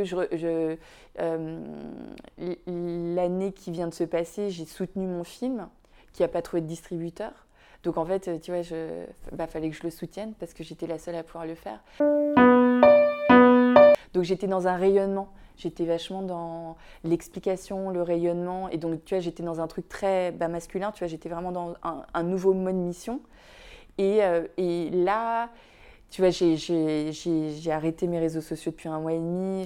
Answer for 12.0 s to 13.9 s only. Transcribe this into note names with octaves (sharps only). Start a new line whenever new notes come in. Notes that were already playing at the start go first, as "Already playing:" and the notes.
Already playing: D4
B3
D5
B3
D5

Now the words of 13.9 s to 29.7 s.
Donc j'étais dans un rayonnement. J'étais vachement dans l'explication, le rayonnement. Et donc, tu vois, j'étais dans un truc très bah, masculin. Tu vois, j'étais vraiment dans un, un nouveau mode mission. Et, euh, et là, tu vois, j'ai- arrêté mes réseaux sociaux depuis un mois et demi.